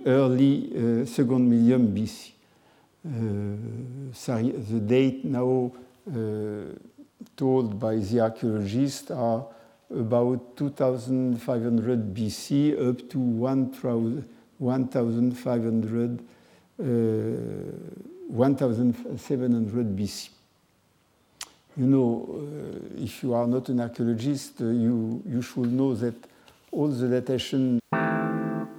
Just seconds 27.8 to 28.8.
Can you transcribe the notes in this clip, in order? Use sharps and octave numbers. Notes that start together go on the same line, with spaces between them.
D#3 E3 A3 C4 E4 G4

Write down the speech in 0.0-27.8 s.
early uh, second millennium BC. Sorry, the date now told by the archaeologists are about 2500 BC up to 1500 uh, 1700 BC you know, uh, if you are not an archaeologist, uh, you, you should know that all the datation